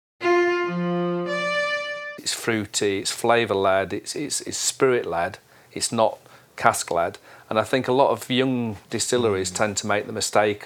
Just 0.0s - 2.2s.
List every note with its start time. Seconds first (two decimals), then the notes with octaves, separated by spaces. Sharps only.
0.21 F4
0.65 F3
1.28 D5